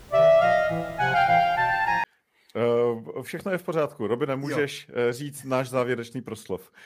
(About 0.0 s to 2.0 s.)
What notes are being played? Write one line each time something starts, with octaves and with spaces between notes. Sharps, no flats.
C3 D#3 D5 E5
A#2 F3 D#5 F5
A2 E3
C3 F3 F#5 G#5
F5 G5
A2 E3 F5 G5
B2 G5 A5
A2 F3 G#5 A#5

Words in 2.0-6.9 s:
Uh, všechno je v pořádku. Robine, můžeš jo. Eh, říct náš závěrečný proslov.